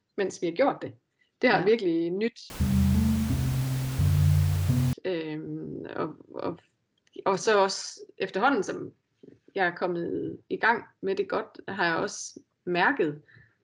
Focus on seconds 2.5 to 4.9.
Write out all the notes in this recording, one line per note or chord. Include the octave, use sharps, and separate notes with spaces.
E2 C3 G3
A3
C2 C3 C4
F#2 D3
C3 B3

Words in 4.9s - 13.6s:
Øhm, og, og, og så også efterhånden, som jeg er kommet i gang med det godt, har jeg også mærket,